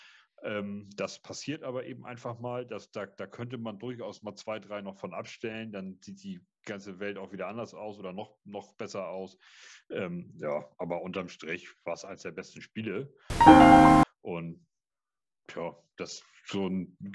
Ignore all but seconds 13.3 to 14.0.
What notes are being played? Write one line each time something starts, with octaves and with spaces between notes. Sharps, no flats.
A#5
D#2 D#3 C4 G5
F5
G5
C6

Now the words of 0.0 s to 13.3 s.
Ähm, das passiert aber eben einfach mal. Dass, da, da könnte man durchaus mal zwei, drei noch von abstellen. Dann sieht die ganze Welt auch wieder anders aus oder noch, noch besser aus. Ähm, ja, aber unterm Strich war es eines der besten Spiele.